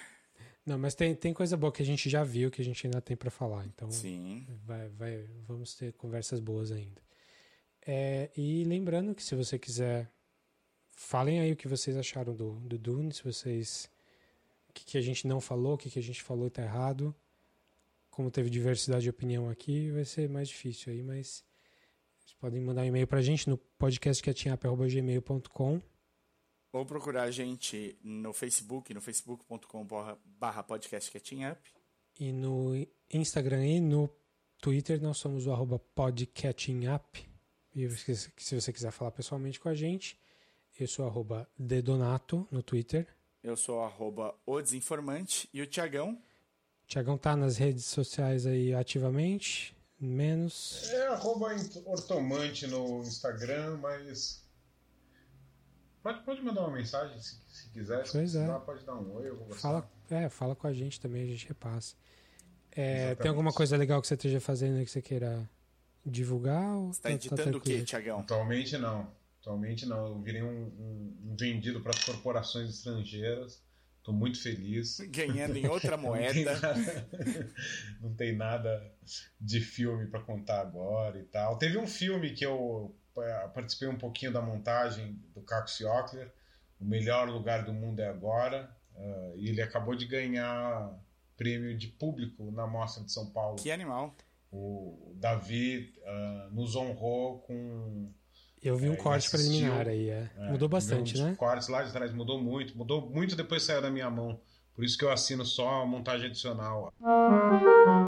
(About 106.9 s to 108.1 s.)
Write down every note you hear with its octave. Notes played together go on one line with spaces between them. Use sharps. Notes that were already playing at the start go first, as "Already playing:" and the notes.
A#3
G#3
G4
A#4
F#3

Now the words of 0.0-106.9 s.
Não, mas tem, tem coisa boa que a gente já viu, que a gente ainda tem para falar. Então, Sim. Vai, vai, vamos ter conversas boas ainda. É, e lembrando que se você quiser, falem aí o que vocês acharam do, do Dune, se vocês. O que, que a gente não falou, o que, que a gente falou está errado. Como teve diversidade de opinião aqui, vai ser mais difícil aí, mas vocês podem mandar um e-mail para a gente no podcastcatchingup.gmail.com Ou procurar a gente no Facebook, no facebook.com.br podcastcatchingup. E no Instagram e no Twitter nós somos o arroba podcatchingup. E se você quiser falar pessoalmente com a gente, eu sou arroba dedonato no Twitter. Eu sou arroba o desinformante. E o Tiagão? Tiagão tá nas redes sociais aí ativamente, menos. É arroba ortomante no Instagram, mas. Pode, pode mandar uma mensagem se, se quiser. Se pois precisar, é. pode dar um oi, eu vou gostar. Fala, é, fala com a gente também, a gente repassa. É, tem alguma coisa legal que você esteja fazendo aí que você queira divulgar? Você tá editando o quê, Tiagão? Atualmente não. Atualmente não. Eu virei um, um, um vendido para as corporações estrangeiras. Estou muito feliz. Ganhando em outra moeda. não tem nada de filme para contar agora e tal. Teve um filme que eu eh, participei um pouquinho da montagem do Caco Siocler, O Melhor Lugar do Mundo é Agora, eh, e ele acabou de ganhar prêmio de público na Mostra de São Paulo. Que animal. O Davi eh, nos honrou com Eu vi um É, corte assistiu, preliminar aí, é. é, Mudou bastante, né? cortes lá de trás mudou muito, mudou muito depois saiu da minha mão. Por isso que eu assino só a montagem adicional.